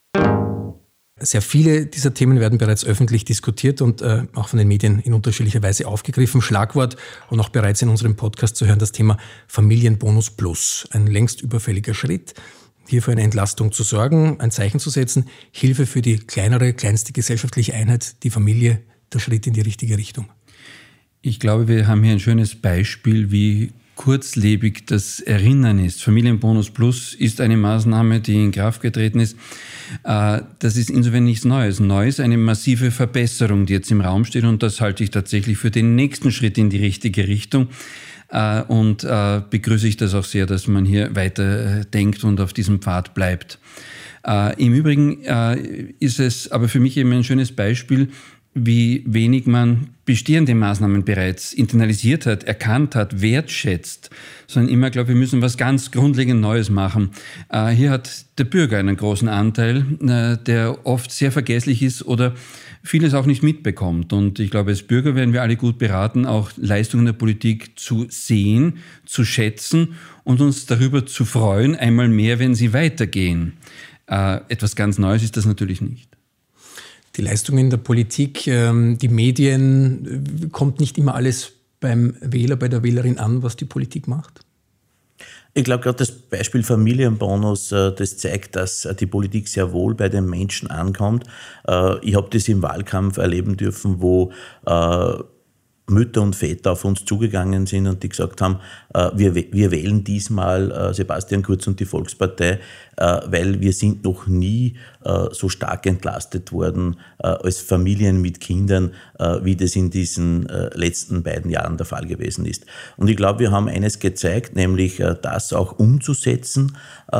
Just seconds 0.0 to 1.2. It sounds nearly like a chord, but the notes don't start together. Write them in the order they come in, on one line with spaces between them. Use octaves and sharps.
G3 D#3 F2 G#2